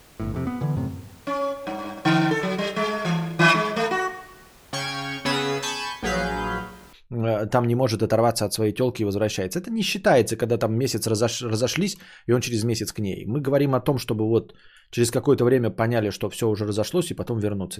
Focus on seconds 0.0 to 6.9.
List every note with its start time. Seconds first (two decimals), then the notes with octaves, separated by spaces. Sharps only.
0.20 G1 A2
0.34 F2 C3
0.47 B3
0.61 D3 E3
0.76 F#2 A2 C3
1.27 C#4
1.67 G2
2.05 D3
2.31 A4
2.43 F#3
2.58 G3
2.76 G#3
3.05 E3
3.39 D#3
3.55 G#3
3.76 A3
3.91 F#4
4.73 C#3 G5 C#6 F6 G#6
5.25 C#3 B3 G#4 B4 D#6 E6
5.62 G#5 A5 B5 C#6 G6 A6
6.03 A#1 F#3 G#4 B4 F5 G6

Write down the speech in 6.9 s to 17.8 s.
э, там не может оторваться от своей телки и возвращается. Это не считается, когда там месяц разош... разошлись, и он через месяц к ней. Мы говорим о том, чтобы вот через какое-то время поняли, что все уже разошлось, и потом вернуться.